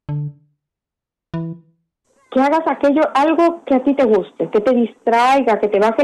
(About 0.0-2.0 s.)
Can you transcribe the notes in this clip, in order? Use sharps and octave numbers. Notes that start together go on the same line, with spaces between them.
D3
E3